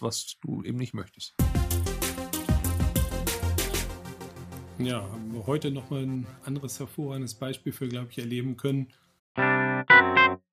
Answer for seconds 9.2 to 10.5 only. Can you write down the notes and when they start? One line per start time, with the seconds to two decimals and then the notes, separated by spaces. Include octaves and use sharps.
9.38 C3 G3 D4
9.90 F#2 F#3 C4 B4
10.17 C5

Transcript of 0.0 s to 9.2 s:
was du eben nicht möchtest. Ja, haben wir heute nochmal ein anderes hervorragendes Beispiel für, glaube ich, erleben können.